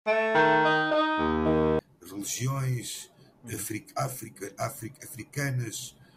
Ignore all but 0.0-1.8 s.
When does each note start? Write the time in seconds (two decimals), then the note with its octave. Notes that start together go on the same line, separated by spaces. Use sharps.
0.06 A3
0.34 D#3
0.61 D#4
0.88 D#4
1.17 D#2
1.44 D#3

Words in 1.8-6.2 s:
religiões África, África, africanas,